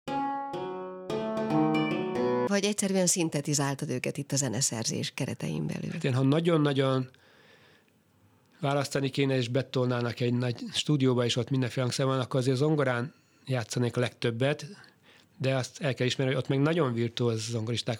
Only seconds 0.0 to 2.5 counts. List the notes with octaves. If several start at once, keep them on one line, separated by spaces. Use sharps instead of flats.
C#4
F#3
A3
A3
D#3
D5
F#3
B2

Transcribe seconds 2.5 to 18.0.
vagy egyszerűen szintetizáltad őket itt a zeneszerzés keretein belül? Hát én, ha nagyon-nagyon választani kéne, és betolnának egy nagy stúdióba, és ott mindenféle hangszer van, akkor azért zongorán játszanék a legtöbbet, de azt el kell ismerni, hogy ott még nagyon virtuóz zongoristák